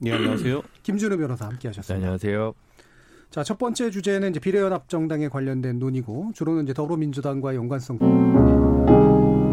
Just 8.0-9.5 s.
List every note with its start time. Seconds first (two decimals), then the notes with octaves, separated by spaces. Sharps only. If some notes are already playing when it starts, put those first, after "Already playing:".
Already playing: B2 F#3 A3 C4
8.34 C#2 B2 G#3 C#4
8.88 C3 D#3 G3 G#4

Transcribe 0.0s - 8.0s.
네, 안녕하세요. 김준우 변호사 함께 하셨습니다. 네, 안녕하세요. 자, 첫 번째 주제는 이제 비례연합 정당에 관련된 논의고 주로는 이제 더불어민주당과 연관성